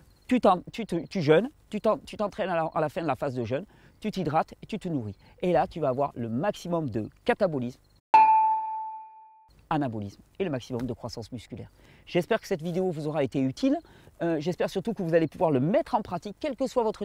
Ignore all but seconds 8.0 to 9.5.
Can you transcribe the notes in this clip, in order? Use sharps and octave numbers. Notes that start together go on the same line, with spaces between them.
A5